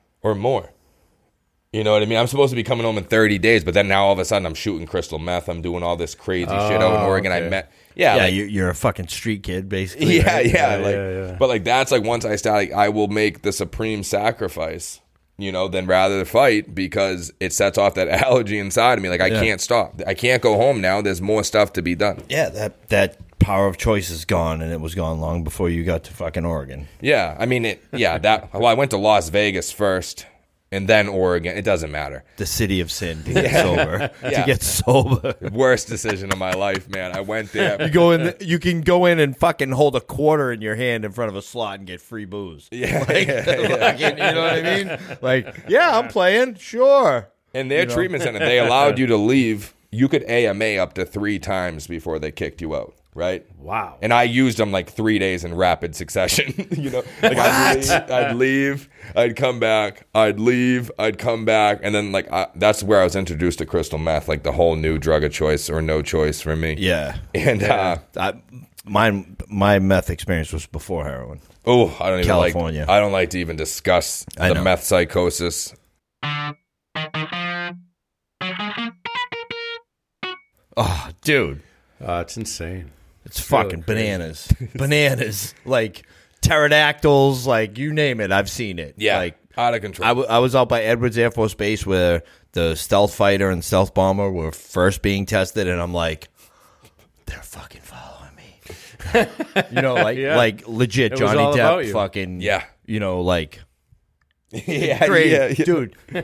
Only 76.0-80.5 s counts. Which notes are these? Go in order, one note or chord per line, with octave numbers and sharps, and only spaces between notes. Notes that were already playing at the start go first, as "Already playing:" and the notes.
D3
D#3
D#3
F3
F#3
G#3
A#3
A#4
B4
A#4
A#4
F#4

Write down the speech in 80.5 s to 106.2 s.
Oh, dude. Uh, it's insane. It's fucking bananas. bananas. Like pterodactyls, like you name it, I've seen it. Yeah, Like out of control. I, w- I was out by Edwards Air Force Base where the stealth fighter and stealth bomber were first being tested, and I'm like, they're fucking following me. you know, like Yeah. like legit It Johnny Depp fucking Yeah. you know, like yeah, crazy. yeah, yeah. Dude,